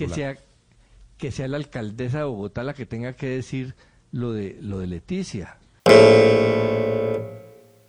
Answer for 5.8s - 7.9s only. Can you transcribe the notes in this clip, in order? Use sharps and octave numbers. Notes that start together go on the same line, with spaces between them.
A#1 A2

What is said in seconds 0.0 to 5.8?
que lado. sea que sea la alcaldesa de Bogotá la que tenga que decir lo de lo de Leticia.